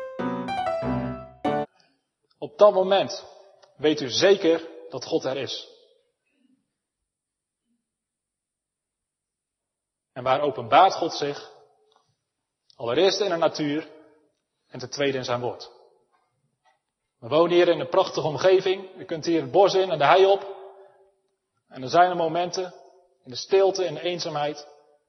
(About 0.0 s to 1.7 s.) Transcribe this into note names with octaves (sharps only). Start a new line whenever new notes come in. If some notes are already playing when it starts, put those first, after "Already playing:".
Already playing: C5
C3 F#3 B3
G5
F#5
E5
C2 B2 G3
D3 A3 D4 F#5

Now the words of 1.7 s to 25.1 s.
op dat moment weet u zeker dat God er is. En waar openbaart God zich? Allereerst in de natuur en ten tweede in zijn woord. We wonen hier in een prachtige omgeving. Je kunt hier het bos in en de hei op. En er zijn er momenten in de stilte en de eenzaamheid